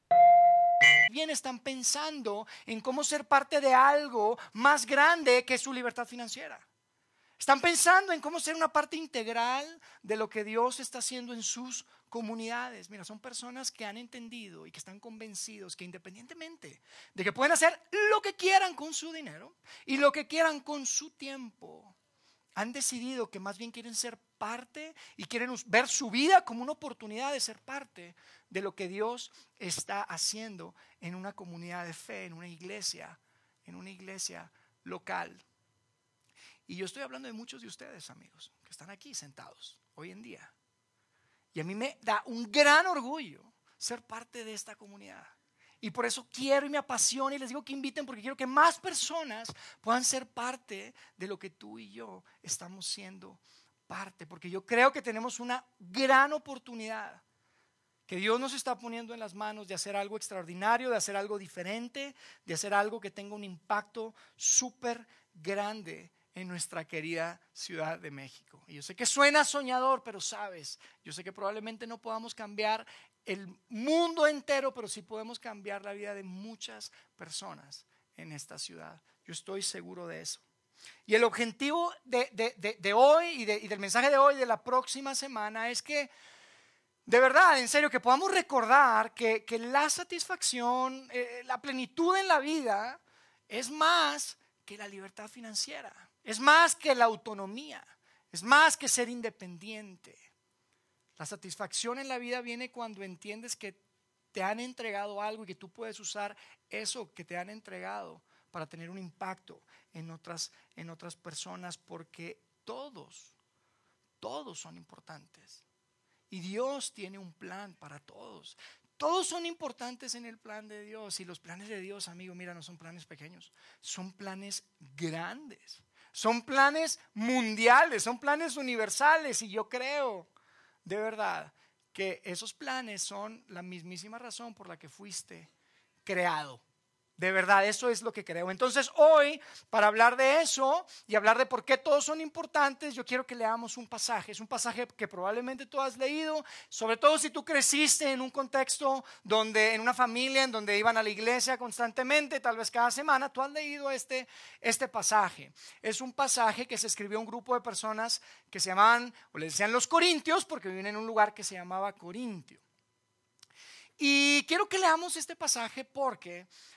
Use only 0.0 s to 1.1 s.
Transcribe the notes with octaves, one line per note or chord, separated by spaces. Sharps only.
F5
B6 C7 D7 F#7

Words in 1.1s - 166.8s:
bien están pensando en cómo ser parte de algo más grande que su libertad financiera. Están pensando en cómo ser una parte integral de lo que Dios está haciendo en sus comunidades. Mira, son personas que han entendido y que están convencidos que independientemente de que pueden hacer lo que quieran con su dinero y lo que quieran con su tiempo, han decidido que más bien quieren ser parte y quieren ver su vida como una oportunidad de ser parte de lo que Dios está haciendo en una comunidad de fe, en una iglesia, en una iglesia local. Y yo estoy hablando de muchos de ustedes, amigos, que están aquí sentados hoy en día. Y a mí me da un gran orgullo ser parte de esta comunidad. Y por eso quiero y me apasiona y les digo que inviten porque quiero que más personas puedan ser parte de lo que tú y yo estamos siendo parte, porque yo creo que tenemos una gran oportunidad que Dios nos está poniendo en las manos de hacer algo extraordinario, de hacer algo diferente, de hacer algo que tenga un impacto súper grande en nuestra querida Ciudad de México. Y yo sé que suena soñador, pero sabes, yo sé que probablemente no podamos cambiar el mundo entero, pero sí podemos cambiar la vida de muchas personas en esta ciudad. Yo estoy seguro de eso. Y el objetivo de, hoy y, del mensaje de hoy, de la próxima semana, es que, de verdad, en serio, que podamos recordar que, la satisfacción, eh, la plenitud en la vida es más que la libertad financiera, es más que la autonomía, es más que ser independiente. La satisfacción en la vida viene cuando entiendes que te han entregado algo y que tú puedes usar eso que te han entregado para tener un impacto en otras, en otras personas, porque todos, todos son importantes. Y Dios tiene un plan para todos. Todos son importantes en el plan de Dios. Y los planes de Dios, amigo, mira, no son planes pequeños, son planes grandes. Son planes mundiales, son planes universales. Y yo creo, de verdad, que esos planes son la mismísima razón por la que fuiste creado. De verdad, eso es lo que creo. Entonces hoy, para hablar de eso y hablar de por qué todos son importantes, yo quiero que leamos un pasaje. Es un pasaje que probablemente tú has leído, sobre todo si tú creciste en un contexto donde, en una familia en donde iban a la iglesia constantemente, tal vez cada semana, tú has leído este, este pasaje. Es un pasaje que se escribió a un grupo de personas que se llamaban, o les decían los corintios, porque viven en un lugar que se llamaba Corintio. Y quiero que leamos este pasaje porque